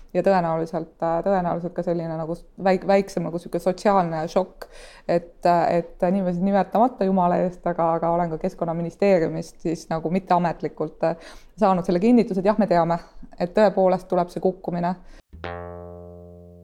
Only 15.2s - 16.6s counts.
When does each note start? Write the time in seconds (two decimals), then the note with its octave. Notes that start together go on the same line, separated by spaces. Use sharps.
15.33 E2
15.44 F2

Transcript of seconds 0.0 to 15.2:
ja tõenäoliselt, äh, tõenäoliselt ka selline nagu väik-, väiksem nagu niisugune sotsiaalne šokk. et, et niiviisi nimetamata jumala eest, aga, aga olen ka Keskkonnaministeeriumist siis nagu mitteametlikult saanud selle kinnituse, et jah, me teame, et tõepoolest tuleb see kukkumine